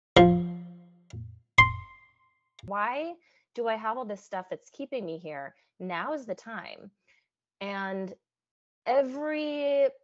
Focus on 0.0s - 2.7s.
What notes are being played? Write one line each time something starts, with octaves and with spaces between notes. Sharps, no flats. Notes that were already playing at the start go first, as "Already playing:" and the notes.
F3
C6